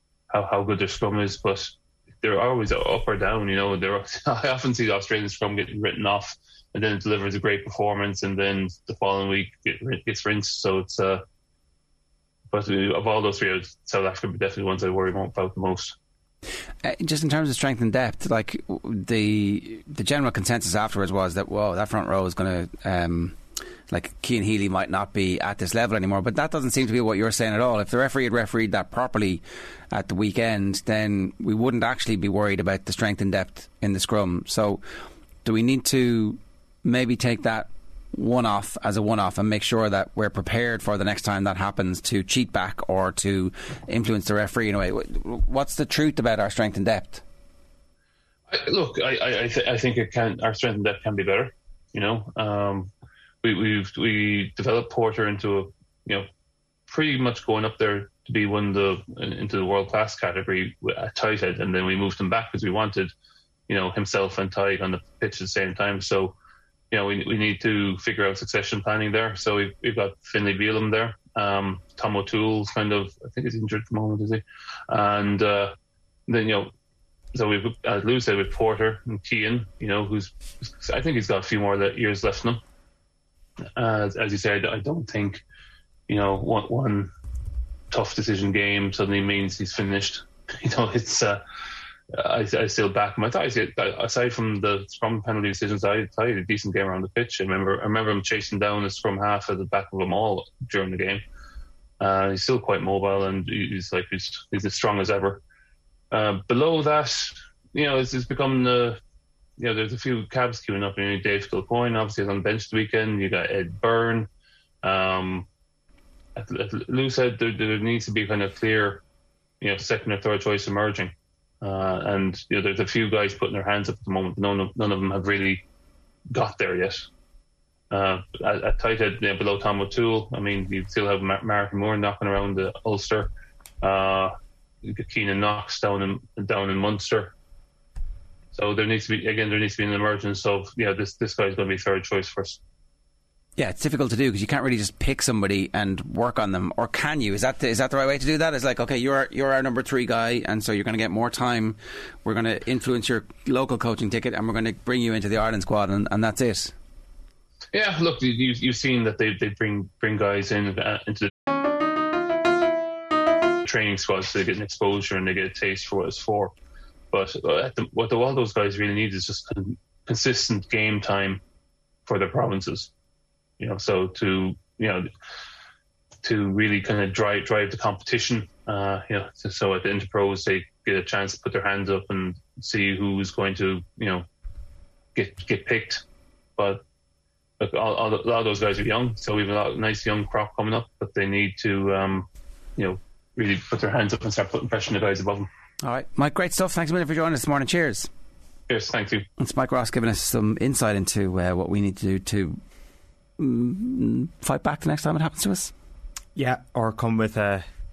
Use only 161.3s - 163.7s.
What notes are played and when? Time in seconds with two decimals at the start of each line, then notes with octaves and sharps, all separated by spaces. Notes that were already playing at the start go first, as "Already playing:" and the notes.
161.47 C#4
161.64 D4
161.80 D#4
161.96 D#4
162.13 F4
162.30 E4
162.45 F4
162.62 E4
163.11 D#4
163.27 E4
163.42 F4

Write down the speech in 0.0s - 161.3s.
how, how good their scrum is, but they're always up or down. You know, they're, I often see the Australian scrum getting written off, and then it delivers a great performance, and then the following week it gets rinsed. So it's uh, but of all those three, South Africa would be definitely the ones I worry about the most. Uh, just in terms of strength and depth, like the the general consensus afterwards was that whoa, that front row is going to. Um, like Cian Healy might not be at this level anymore, but that doesn't seem to be what you're saying at all. If the referee had refereed that properly at the weekend, then we wouldn't actually be worried about the strength and depth in the scrum. So, do we need to maybe take that one off as a one off and make sure that we're prepared for the next time that happens to cheat back or to influence the referee in a way. What's the truth about our strength and depth? Look, I, I, th- I, think it can. Our strength and depth can be better. You know, um, we we've we developed Porter into a you know pretty much going up there to be one of the into the world class category at tight and then we moved him back because we wanted you know himself and Tadhg on the pitch at the same time. So you know, we, we need to figure out succession planning there. So we've, we've got Finlay Bealham there. Um, Tom O'Toole's kind of, I think he's injured at the moment, is he? And uh, then, you know, so we've, as Lou said, with Porter and Keane, you know, who's, I think he's got a few more years left in him. Uh, as you said, I don't think, you know, one, one tough decision game suddenly means he's finished. You know, it's, uh, I, I still back him. I thought aside from the scrum penalty decisions, I thought he had a decent game around the pitch. I remember, I remember him chasing down a scrum half at the back of them all during the game. Uh, he's still quite mobile and he's like he's, he's as strong as ever. Uh, below that, you know, it's, it's become the you know there's a few cabs queuing up. You know, Dave Kilcoyne obviously is on the bench the weekend. You got Ed Byrne. Um, Lou said there, there needs to be kind of clear, you know, second or third choice emerging. Uh, and you know, there's a few guys putting their hands up at the moment. None of none of them have really got there yet. Uh, at, at tight you know, below Tom O'Toole, I mean, you still have Mar- Martin Moore knocking around the Ulster. Uh, Keynan Knox down in down in Munster. So there needs to be again, there needs to be an emergence of yeah, this this guy's going to be third choice first. Yeah, it's difficult to do because you can't really just pick somebody and work on them, or can you? Is that the, is that the right way to do that? It's like, okay, you're you're our number three guy, and so you're going to get more time. We're going to influence your local coaching ticket, and we're going to bring you into the Ireland squad, and, and that's it. Yeah, look, you, you've seen that they, they bring bring guys in uh, into the